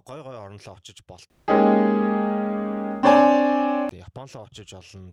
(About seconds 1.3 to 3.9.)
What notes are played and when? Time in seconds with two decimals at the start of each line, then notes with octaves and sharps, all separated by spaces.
1.48 G#3 A#3 C#4 D#4 G4 G#4
3.03 C4 D4 C#5 D5 G5 G#5